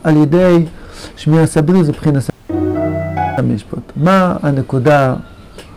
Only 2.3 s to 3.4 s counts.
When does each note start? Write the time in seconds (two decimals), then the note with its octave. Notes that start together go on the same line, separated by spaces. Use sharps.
2.49 F#2 D#4 F#4
2.74 D#3 E5
3.17 F#5 G#5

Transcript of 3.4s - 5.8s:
המשפט. מה הנקודה,